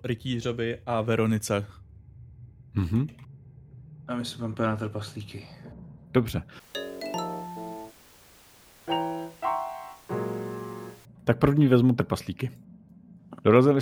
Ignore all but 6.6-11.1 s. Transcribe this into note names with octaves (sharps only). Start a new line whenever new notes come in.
F#2 G#4 C#5 D5
G1 E5 E7
D#2 F3 A5 A#5 E6
A2
E3 C#5 G5 A#5 F7
E5 F#5 G5 A#5 C6 C#6
A#2 F#3 G#3